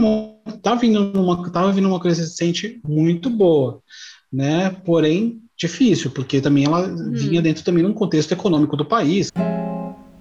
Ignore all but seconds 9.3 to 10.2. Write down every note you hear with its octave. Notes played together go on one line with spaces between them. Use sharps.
F3 G3 G#3 C4 C#5 E5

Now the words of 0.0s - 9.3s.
uma, tá vindo uma, tava vindo uma crescente muito boa, né? Porém, difícil, porque também ela uhum. vinha dentro também de um contexto econômico do país,